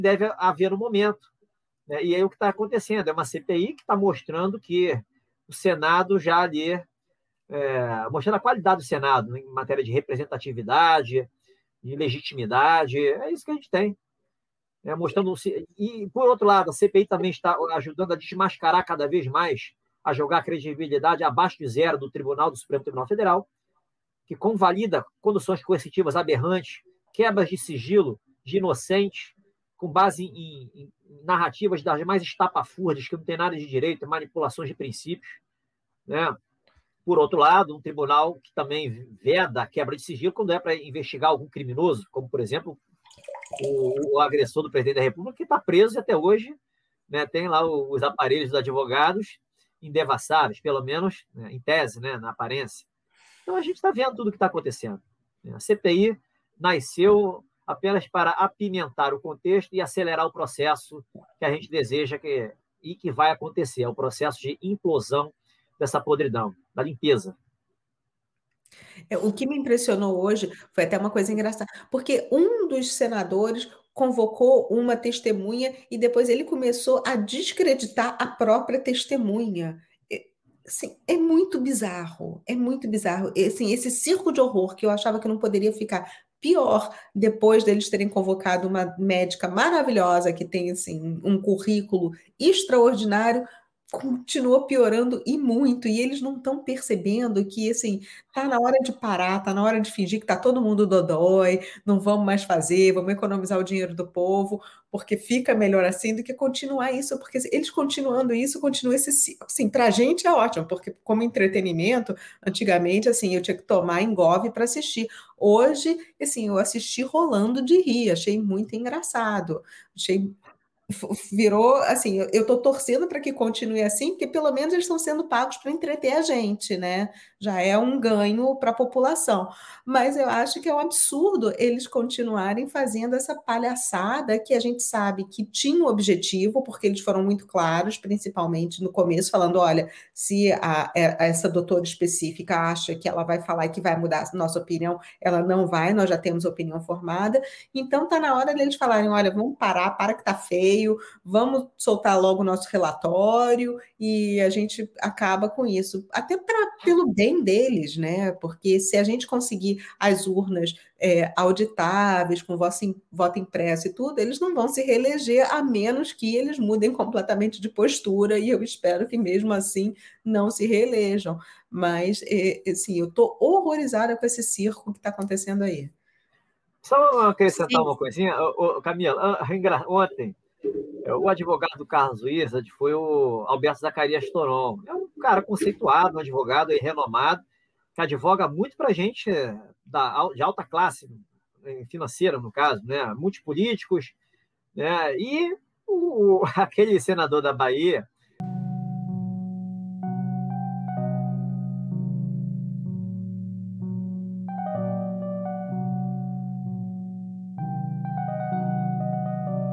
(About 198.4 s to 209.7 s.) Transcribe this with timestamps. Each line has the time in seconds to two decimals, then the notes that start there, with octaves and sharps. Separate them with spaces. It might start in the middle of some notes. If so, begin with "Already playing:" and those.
Already playing: C3 D#3 F#3 F#5
199.08 A#2 F#3
200.03 C3 F#3 F#5
200.50 G5
200.88 F#5
200.97 C3 F#3 D#5
201.91 C3 D#3 F#3
202.86 A2 F#3
203.80 A#2 F#3
204.48 G5
204.58 F#5
204.66 D#5
204.75 A#2 F#3 D5
205.22 D5
205.45 F#5
205.69 C3 F#3
206.63 A#2 F#3
207.57 C3 D#3 F#3 G5
208.05 G5
208.17 F#5
208.28 D#5
208.40 F#5
208.52 C3 D#3 F#3 F#5
209.00 D#5
209.13 F#5
209.26 D#5
209.47 C3 F#3 D5